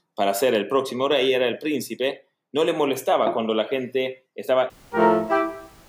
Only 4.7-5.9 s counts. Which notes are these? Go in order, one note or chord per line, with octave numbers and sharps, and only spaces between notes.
A2 F3 A3 G4 A#4
E4 G4